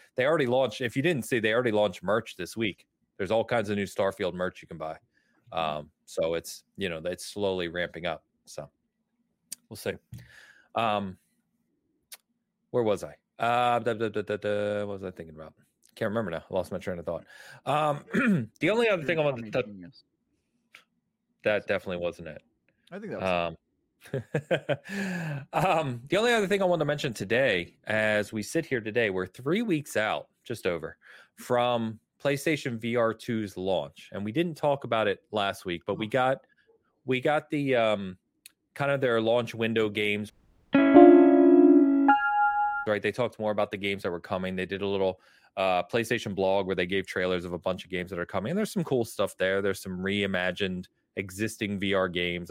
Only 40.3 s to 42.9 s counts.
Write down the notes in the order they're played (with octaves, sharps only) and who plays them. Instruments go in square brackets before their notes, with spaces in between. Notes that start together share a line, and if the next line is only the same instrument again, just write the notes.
[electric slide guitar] C#4 E4
[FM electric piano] D4 F4
G#5 F6